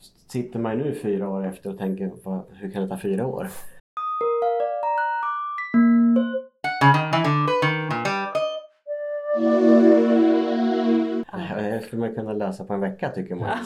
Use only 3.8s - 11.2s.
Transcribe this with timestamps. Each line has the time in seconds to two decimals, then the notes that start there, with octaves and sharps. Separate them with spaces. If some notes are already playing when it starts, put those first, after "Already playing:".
3.97 D#6
4.21 A#4
4.42 F5
4.60 D5
4.83 A#5
4.98 F#6
5.23 D6
5.58 B6
5.74 A#3
6.16 C5
6.64 F#5
6.81 C#3
6.94 D#3
7.13 E3
7.24 D3
7.47 B4
7.62 D#3
7.90 A#2
8.05 G3
8.35 D#5
8.87 D5
9.28 A#3 E4 F#4